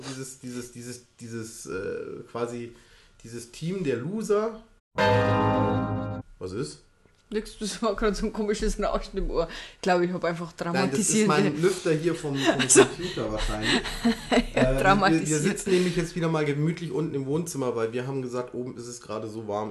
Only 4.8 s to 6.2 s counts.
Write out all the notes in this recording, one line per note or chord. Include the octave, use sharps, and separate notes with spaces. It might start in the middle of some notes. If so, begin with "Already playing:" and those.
A1 G#2 G3 C4 B4 C5 D#5 A5